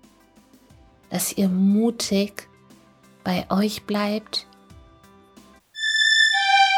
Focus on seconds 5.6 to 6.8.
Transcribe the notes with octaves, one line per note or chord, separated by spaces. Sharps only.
A6
G5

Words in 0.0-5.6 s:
dass ihr mutig bei euch bleibt